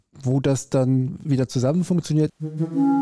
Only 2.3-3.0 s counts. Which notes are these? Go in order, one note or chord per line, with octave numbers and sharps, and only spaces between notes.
D#3
E3
C#4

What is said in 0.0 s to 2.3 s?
wo das dann wieder zusammen funktioniert.